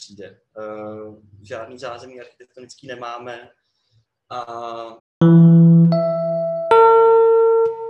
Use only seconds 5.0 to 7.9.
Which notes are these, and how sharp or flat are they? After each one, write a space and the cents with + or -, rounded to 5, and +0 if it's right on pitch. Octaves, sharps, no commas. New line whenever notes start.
E3 +20
E5 +10
A#4 -45